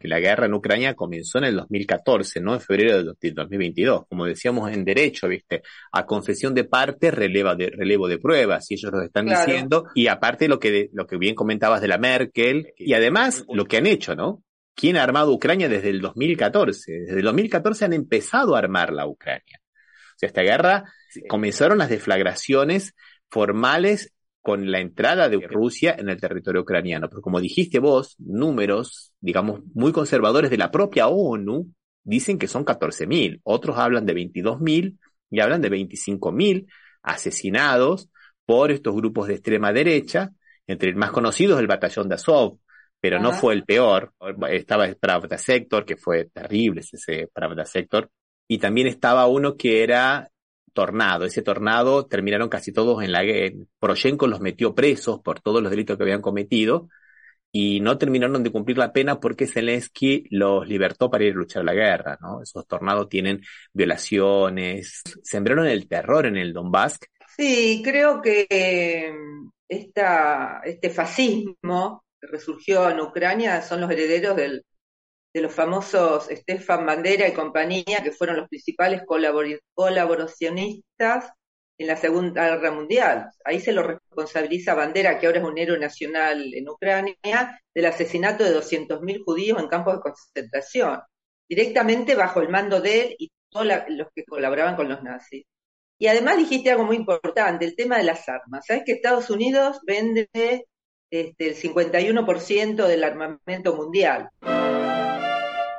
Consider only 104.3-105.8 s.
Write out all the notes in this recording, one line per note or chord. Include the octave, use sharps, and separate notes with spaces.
D3 F3 B3 D4 C5 E5
E5 G5
D5 F5